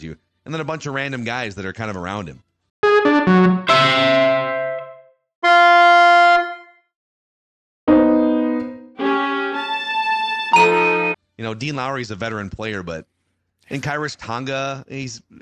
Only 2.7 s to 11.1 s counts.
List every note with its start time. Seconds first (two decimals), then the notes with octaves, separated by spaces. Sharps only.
2.83 G#4
3.05 D4
3.27 F#3
3.69 C5 E5
5.44 F4 C6
7.88 B3 D#4 C5
8.97 C#4 G4
9.55 A5
10.53 F3 D#4 A4 A#5 D#7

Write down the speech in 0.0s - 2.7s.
you. And then a bunch of random guys that are kind of around him.